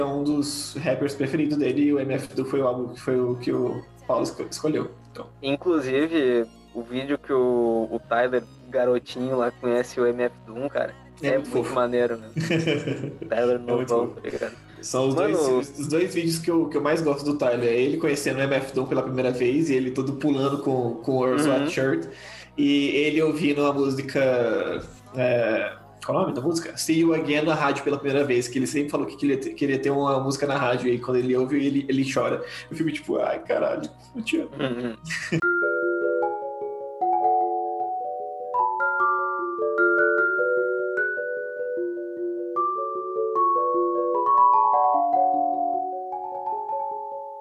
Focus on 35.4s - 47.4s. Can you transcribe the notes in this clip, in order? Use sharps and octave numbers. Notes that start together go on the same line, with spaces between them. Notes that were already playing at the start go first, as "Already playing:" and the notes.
F4 F6
G#4 B4 D5
F4
G#4 B4 D5
G#4 G#5
C#5
G#4
C#5
F4 F#5
G#5
A4 D5 F#5
F4 F#5
A4 D5
G#4 F#5
B4 D5
G#4
B4 D5
B5
F#4 A5
C#5 F6
F#4 D6
C#5
F4
A4 D5
F4 F6
A4 D5 F#6
F#4 F6
B4 D5
F#4
B4 D5
G#4 F#6
B4 D5
G#4
B4 D5
F4
B4 D5
F4
B4 D5
F#4 D6
A4 C#5
F#4
A4 C#5
F4 C#6
B4 D5
F4
B4 D5
G#4 B5
C#6
D5 B5
G#4 A5
G#5
D5 F#5
F#5
D4 F5
F#4 C#5 F#5
D4 F5
F#4 C#5 F5
F#4 F#5
C#5
F#4 G#5
A5
C#5 G#5
A5
G#4
G#5
C#5 A5
G#5
G#4
C#5